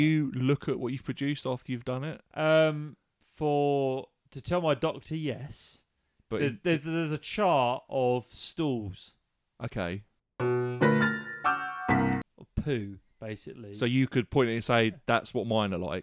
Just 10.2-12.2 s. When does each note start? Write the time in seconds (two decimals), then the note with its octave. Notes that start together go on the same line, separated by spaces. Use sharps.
10.40 B2
10.80 A#2 D3 A3 A#4 B4 A#6
11.01 F6 A6
11.44 F#5 C#6 D6 E6 F6 G6
11.88 C2 G2 A#3 F#5 B6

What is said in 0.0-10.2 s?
you look at what you've produced after you've done it? Um, for to tell my doctor, yes. But There's there's there's a chart of stools, okay,